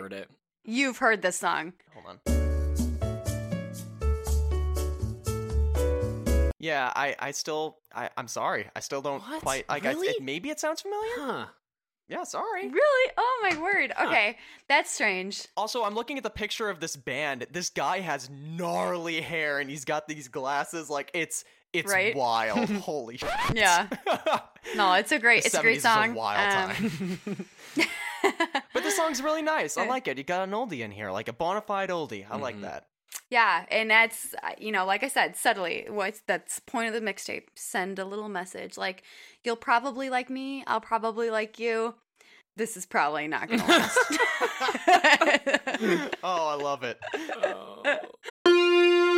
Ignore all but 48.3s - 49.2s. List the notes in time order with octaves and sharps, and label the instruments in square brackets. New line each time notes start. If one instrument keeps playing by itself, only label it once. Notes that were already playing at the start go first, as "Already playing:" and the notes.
[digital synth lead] F4